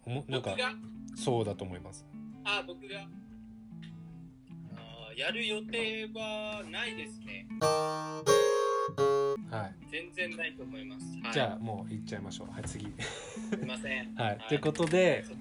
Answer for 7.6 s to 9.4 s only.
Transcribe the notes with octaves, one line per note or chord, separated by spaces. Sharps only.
D#3 A5 D6
G#4 A#4 C5 C#5
C#3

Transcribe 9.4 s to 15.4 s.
はい。全然ないと思います、はい、じゃあもう行っちゃいましょう。はい次。すいません。はい、はい。ということで